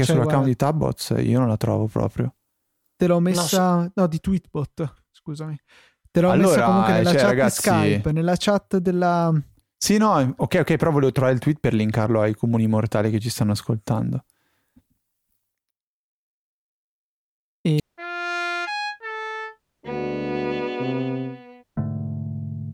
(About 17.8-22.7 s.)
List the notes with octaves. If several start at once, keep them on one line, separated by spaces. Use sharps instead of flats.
F4
G#5
A4
D2 G#3 B3 D4 F#4
C3
G#2 B2 D3 A3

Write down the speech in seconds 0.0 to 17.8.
cioè, sull'account guarda, di Tabbots io non la trovo proprio. Te l'ho messa, no, no di Tweetbot, scusami. Te l'ho allora, messa comunque nella cioè, chat ragazzi, Skype, nella chat della sì, no, ok, ok, però volevo trovare il tweet per linkarlo ai comuni mortali che ci stanno ascoltando. E...